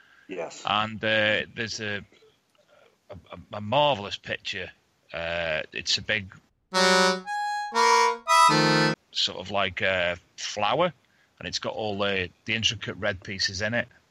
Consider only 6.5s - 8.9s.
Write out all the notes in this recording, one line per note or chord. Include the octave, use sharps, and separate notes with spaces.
F#3 G3
G#5
A#3 B4 C#6
E5 B5 D#6
D#3 F3 A3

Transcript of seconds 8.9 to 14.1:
sort of like a flower, and it's got all the the intricate red pieces in it.